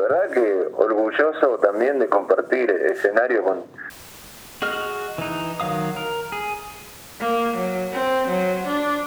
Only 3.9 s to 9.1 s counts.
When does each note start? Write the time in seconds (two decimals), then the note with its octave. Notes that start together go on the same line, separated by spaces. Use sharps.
4.62 F#4 G#4 D#5 F6
5.18 E3 D#4
5.60 D#3 F#3 F5 D#6
5.96 A#4
6.32 G#4
7.20 A#3
7.55 F#3
7.92 C4
8.28 F#3
8.67 D4